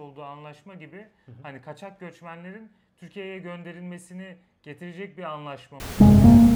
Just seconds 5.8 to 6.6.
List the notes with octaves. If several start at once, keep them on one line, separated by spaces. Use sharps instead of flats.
G1 F2 C3 G#3
A#3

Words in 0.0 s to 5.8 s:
olduğu anlaşma gibi hani kaçak göçmenlerin Türkiye'ye gönderilmesini getirecek bir anlaşma